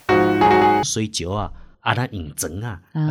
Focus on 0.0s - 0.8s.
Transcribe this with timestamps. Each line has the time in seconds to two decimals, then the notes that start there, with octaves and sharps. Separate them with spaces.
0.09 G#2 F3 F#4
0.41 G#2 F#3 G#4
0.51 F#4
0.62 G#4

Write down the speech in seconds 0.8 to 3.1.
虽旧啊，啊它隐整啊，啊。